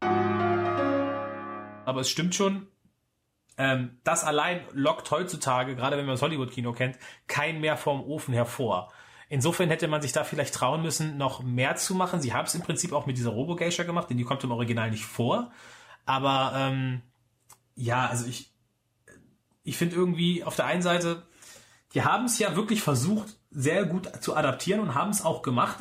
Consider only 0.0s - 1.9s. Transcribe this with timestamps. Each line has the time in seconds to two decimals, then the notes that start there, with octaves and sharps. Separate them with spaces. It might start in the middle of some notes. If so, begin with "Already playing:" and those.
0.02 G#2 F3 G#3 F#4 F#5
0.39 F4 F5
0.53 F5
0.65 D#5
0.77 C#4 C#5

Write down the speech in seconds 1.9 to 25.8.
Aber es stimmt schon, ähm, das allein lockt heutzutage, gerade wenn man das Hollywood-Kino kennt, kein mehr vom Ofen hervor. Insofern hätte man sich da vielleicht trauen müssen, noch mehr zu machen. Sie haben es im Prinzip auch mit dieser Robo-Geisha gemacht, denn die kommt im Original nicht vor. Aber ähm, ja, also ich, ich finde irgendwie auf der einen Seite, die haben es ja wirklich versucht, sehr gut zu adaptieren und haben es auch gemacht